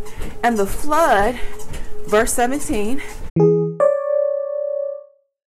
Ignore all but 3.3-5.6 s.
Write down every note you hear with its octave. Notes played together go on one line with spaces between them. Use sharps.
E3 G#4
C#5 D5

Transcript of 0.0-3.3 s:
And the flood, verse 17,